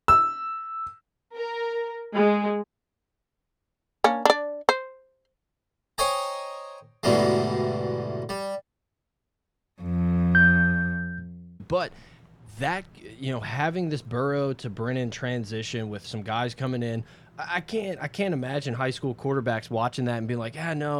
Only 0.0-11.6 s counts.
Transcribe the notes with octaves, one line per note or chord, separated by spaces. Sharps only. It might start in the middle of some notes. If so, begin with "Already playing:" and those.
E6
A#4
G#3
A#3 C#4 D4
D4 D5
C5
C5 C#5 D#5 G5 G#5 A#5
D2 G#2 B2 E3 G3 G#3
G3
F2
G6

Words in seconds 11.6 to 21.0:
But that you know, having this Burrow to Brennan transition with some guys coming in, I can't, I can't imagine high school quarterbacks watching that and being like, ah, no,